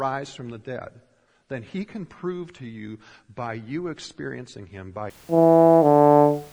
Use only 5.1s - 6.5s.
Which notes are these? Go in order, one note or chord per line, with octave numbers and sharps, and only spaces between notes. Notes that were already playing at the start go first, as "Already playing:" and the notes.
E3
D3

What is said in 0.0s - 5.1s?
rise from the dead, then he can prove to you by you experiencing him, by